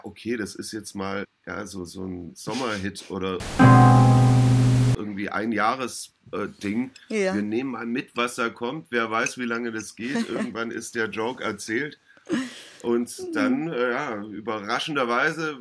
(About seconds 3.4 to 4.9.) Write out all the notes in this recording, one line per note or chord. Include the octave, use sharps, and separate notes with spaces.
B2 G#3 C4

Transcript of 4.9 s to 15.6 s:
irgendwie ein Jahresding. Äh, ja. Wir nehmen mal mit, was da kommt. Wer weiß, wie lange das geht. Irgendwann ist der Joke erzählt. Und dann, äh, ja, überraschenderweise